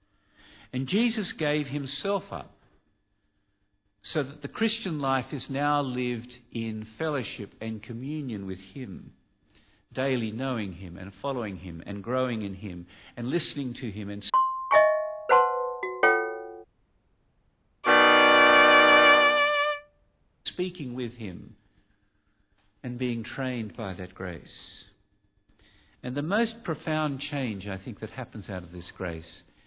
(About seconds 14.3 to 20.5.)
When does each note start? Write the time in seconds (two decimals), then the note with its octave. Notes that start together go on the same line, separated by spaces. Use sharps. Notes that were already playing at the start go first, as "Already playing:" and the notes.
14.34 C6
14.71 D#5 E5 G#5 C#6
15.29 B4 C5 F#5 A5 C6
15.83 F#4
16.03 F4 A4 C#5 F#5 G5
17.86 B2 D#3 D#4 D5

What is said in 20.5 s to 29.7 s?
speaking with Him and being trained by that grace. And the most profound change, I think, that happens out of this grace